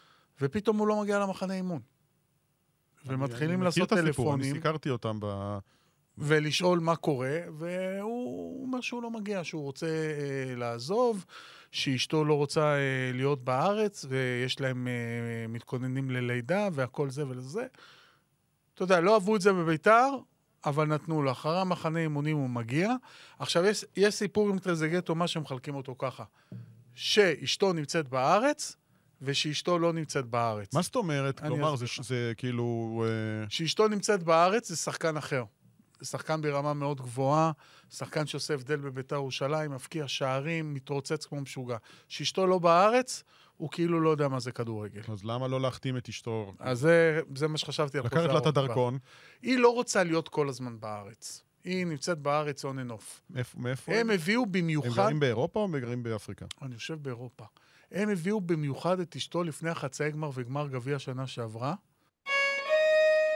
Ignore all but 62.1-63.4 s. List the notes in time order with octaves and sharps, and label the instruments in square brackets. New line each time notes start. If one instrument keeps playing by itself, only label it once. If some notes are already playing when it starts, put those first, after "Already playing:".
[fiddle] C#5
D#5